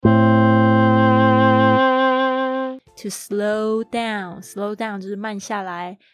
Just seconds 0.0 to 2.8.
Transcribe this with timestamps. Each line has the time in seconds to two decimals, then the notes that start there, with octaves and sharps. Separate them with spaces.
0.05 A2 C4